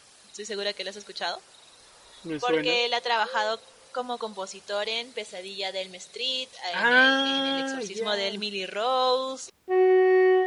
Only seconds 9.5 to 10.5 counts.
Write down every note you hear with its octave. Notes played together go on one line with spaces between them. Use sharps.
F#4